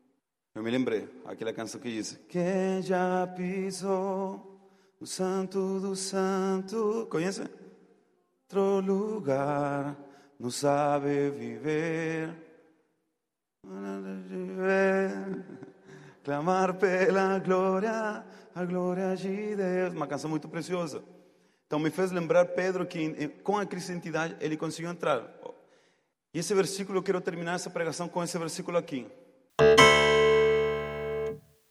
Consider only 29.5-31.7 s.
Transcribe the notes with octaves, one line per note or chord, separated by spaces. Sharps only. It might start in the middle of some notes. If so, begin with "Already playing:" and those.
D2
D2 A4 C5 B5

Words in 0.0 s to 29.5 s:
Eu me lembrei, aquela canção que diz: Quem já pisou no Santo do Santo. Conhece? Outro lugar, não sabe viver. Clamar pela glória, a glória de Deus. Uma canção muito preciosa. Então me fez lembrar Pedro que com a crise de identidade ele conseguiu entrar. E esse versículo, eu quero terminar essa pregação com esse versículo aqui.